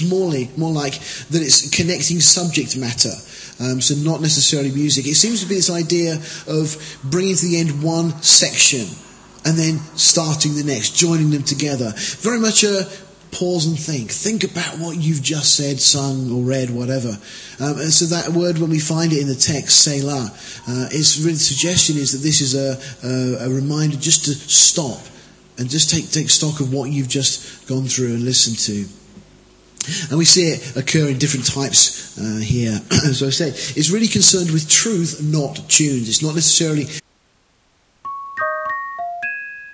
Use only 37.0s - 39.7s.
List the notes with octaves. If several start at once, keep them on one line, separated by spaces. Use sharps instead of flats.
C#6
D#5 C#6 D#6 G6 A#6
C#6 A#6
F5
G#6 D#7 E7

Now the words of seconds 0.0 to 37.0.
more, more like that it's connecting subject matter. Um, so not necessarily music. It seems to be this idea of bringing to the end one section and then starting the next, joining them together. Very much a pause and think. Think about what you've just said, sung, or read, whatever. Um, and so that word, when we find it in the text, Selah, uh, its really suggestion is that this is a, a, a reminder just to stop and just take, take stock of what you've just gone through and listened to. And we see it occur in different types uh, here. As I said, it's really concerned with truth, not tunes. It's not necessarily